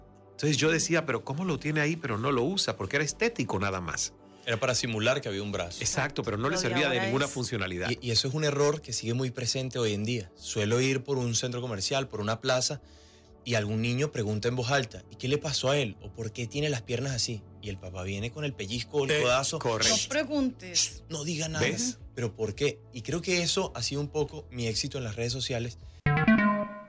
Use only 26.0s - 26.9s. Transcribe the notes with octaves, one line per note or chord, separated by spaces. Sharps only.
D3
D#3
A3
G#3